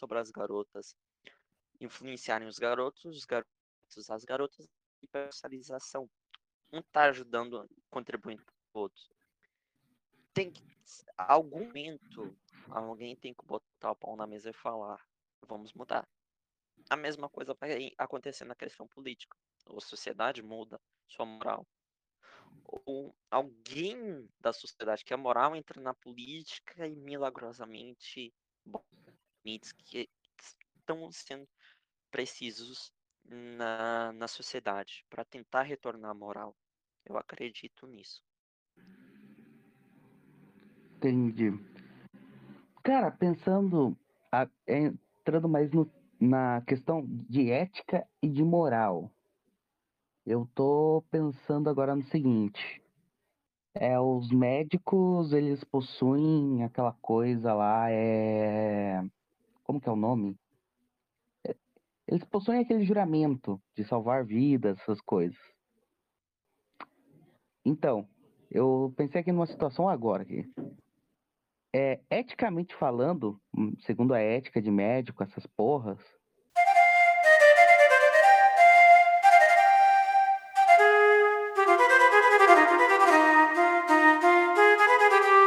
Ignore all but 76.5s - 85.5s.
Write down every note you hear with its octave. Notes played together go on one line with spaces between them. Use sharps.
F5
G5
F5
D#5
D5
F5
F5
D5
C5
D5
D#5
G5
F5
G5
F5
D#5
F5
G5
G5
F5
G#4
G4
F4
B4
C5
B4
G#4
B4
G#4
G4
F4
D#4
F4
B4
G4
G4
F4
D#4
F4
D#4
F4
G#4
G#4
B4
G#4
G4
G4